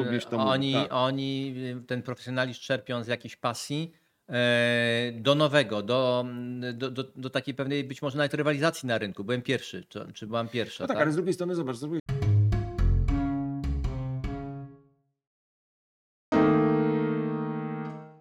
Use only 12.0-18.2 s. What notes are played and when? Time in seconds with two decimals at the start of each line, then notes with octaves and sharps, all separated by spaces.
12.09 C#3
12.22 G#2
12.52 F4
12.78 F1
13.08 C#3
13.64 C#2
13.84 C3
14.24 C#3
16.32 D#3 A3 A#3 D#4